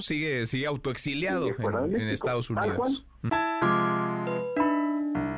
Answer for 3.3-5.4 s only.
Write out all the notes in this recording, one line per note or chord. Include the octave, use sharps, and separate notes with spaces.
E4 A5 G#6
C3 F3 G#3 D6 F6 G#6
B4
D4 D#4 E5 B5
C2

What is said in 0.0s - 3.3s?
Sigue sigue autoexiliado en, Estados Unidos.